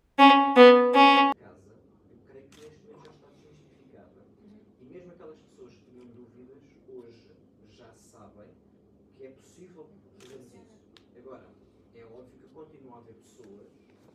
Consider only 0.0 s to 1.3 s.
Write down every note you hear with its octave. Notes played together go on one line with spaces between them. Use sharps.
C#4
B3
C#4